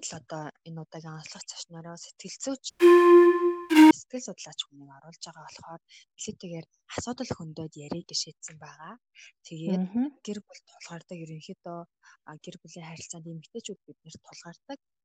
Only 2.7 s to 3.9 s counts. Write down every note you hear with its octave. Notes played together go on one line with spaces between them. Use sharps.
F4
E4
D#4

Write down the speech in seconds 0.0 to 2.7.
л одоо энэ удаагийн онцлог цашнараа сэтгэл зүйч